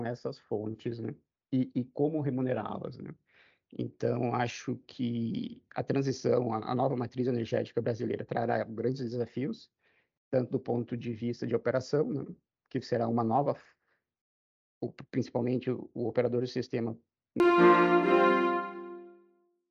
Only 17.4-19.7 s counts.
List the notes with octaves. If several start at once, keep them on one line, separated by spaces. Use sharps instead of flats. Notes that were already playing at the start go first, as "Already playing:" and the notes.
Already playing: F4
F3 A#3 D4
G3 C4 F4